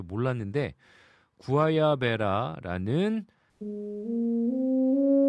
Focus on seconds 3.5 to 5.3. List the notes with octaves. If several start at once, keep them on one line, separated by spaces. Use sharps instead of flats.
G#3
A#3
C4
C#4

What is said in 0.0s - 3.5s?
몰랐는데 구아야베라라는